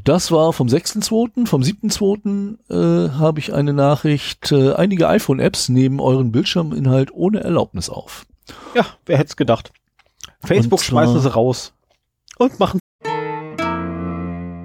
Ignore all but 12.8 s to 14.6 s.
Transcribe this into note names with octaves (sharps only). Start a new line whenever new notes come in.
D#3 A4 A#4
F2 A#3 E4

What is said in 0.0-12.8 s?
das war vom 6.2. Vom 7.2. Äh, habe ich eine Nachricht. Äh, einige iPhone-Apps nehmen euren Bildschirminhalt ohne Erlaubnis auf. Ja, wer hätte es gedacht? Facebook schmeißen sie raus und machen